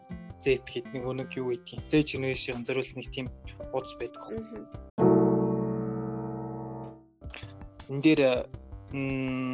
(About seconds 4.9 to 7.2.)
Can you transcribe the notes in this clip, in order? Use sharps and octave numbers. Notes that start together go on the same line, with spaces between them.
C2 F#3 A3